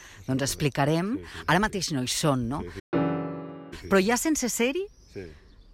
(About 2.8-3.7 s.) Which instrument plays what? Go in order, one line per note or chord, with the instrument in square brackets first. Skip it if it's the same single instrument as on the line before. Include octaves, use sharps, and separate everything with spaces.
[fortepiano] F#2 C#3 E3 D4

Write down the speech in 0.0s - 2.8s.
doncs, explicarem, ara mateix no hi són, no?